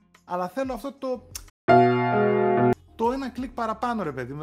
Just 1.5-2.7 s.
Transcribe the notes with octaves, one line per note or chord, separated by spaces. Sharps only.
B2 F5
G#3
B2